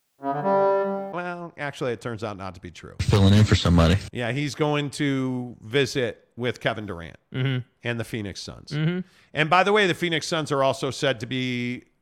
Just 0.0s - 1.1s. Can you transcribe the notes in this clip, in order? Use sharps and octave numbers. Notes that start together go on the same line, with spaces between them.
C#3
D3
G3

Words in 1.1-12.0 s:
Well, actually, it turns out not to be true. Filling in for somebody. Yeah, he's going to visit with Kevin Durant Mhm. and the Phoenix Suns. Mhm. And by the way, the Phoenix Suns are also said to be,